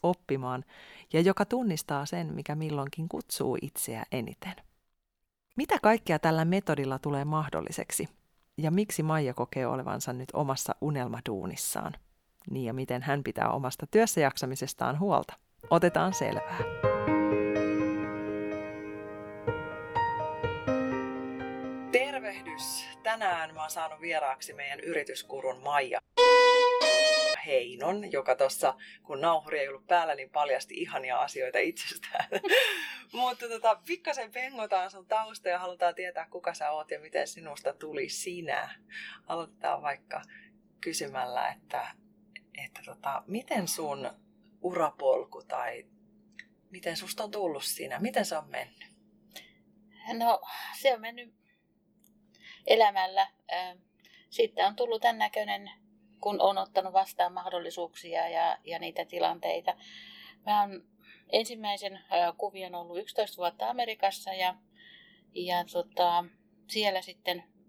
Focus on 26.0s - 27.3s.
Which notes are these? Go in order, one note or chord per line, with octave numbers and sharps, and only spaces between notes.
B4
D#5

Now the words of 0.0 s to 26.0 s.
oppimaan ja joka tunnistaa sen, mikä milloinkin kutsuu itseä eniten. Mitä kaikkea tällä metodilla tulee mahdolliseksi? Ja miksi Maija kokee olevansa nyt omassa unelmaduunissaan? Niin ja miten hän pitää omasta työssäjaksamisestaan huolta? Otetaan selvää. Tervehdys! Tänään mä oon saanut vieraaksi meidän yrityskurun Maija